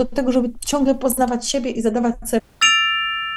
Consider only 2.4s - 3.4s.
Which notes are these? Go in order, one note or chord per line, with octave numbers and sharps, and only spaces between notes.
E6 A6 D7 F7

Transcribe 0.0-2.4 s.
tego, żeby ciągle poznawać siebie i zadawać sobie